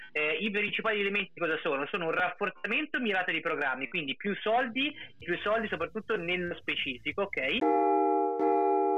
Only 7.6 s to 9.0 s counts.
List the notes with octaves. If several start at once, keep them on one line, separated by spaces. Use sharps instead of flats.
D#4 G4 A#4 F5 G#5
D#4 G4 A#4 F5 G#5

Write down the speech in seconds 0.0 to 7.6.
Eh, I principali elementi cosa sono? Sono un rafforzamento mirato dei programmi, quindi più soldi, più soldi soprattutto nello specifico, ok?